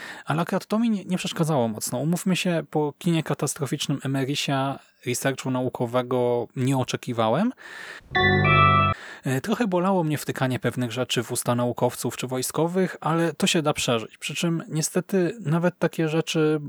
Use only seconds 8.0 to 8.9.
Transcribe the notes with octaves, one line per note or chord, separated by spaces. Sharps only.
G1 F#4 A6 B6
E5 D6